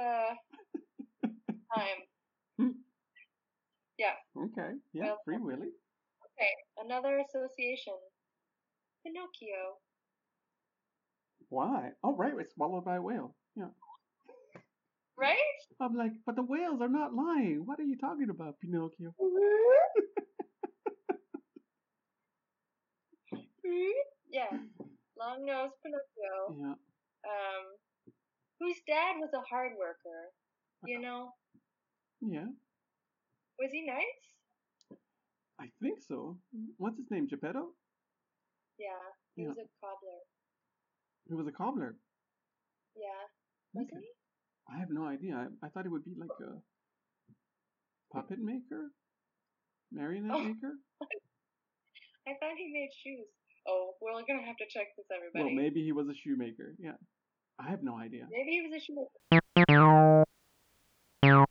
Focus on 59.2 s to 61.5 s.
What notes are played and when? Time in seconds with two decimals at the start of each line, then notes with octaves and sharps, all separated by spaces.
59.32 E3
59.57 F3
59.69 D3
59.80 D#3
61.23 C#3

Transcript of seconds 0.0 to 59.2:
a time. Yeah. Okay. Yeah, Well- Free Willy. Okay, another association. Pinocchio. Why? Oh, right, it's swallowed by a whale. Yeah. Right? I'm like, but the whales are not lying. What are you talking about, Pinocchio? yeah. Long nosed Pinocchio. Yeah. Um, whose dad was a hard worker. You know? Yeah. Was he nice? I think so. What's his name? Geppetto? Yeah. He Yeah. was a cobbler. He was a cobbler. Yeah. Wasn't Okay. he? I have no idea. I, I thought it would be like a puppet maker, marionette Oh. maker. I thought he made shoes. Oh, we're gonna have to check this, everybody. Well, maybe he was a shoemaker. Yeah, I have no idea. Maybe he was a shoemaker.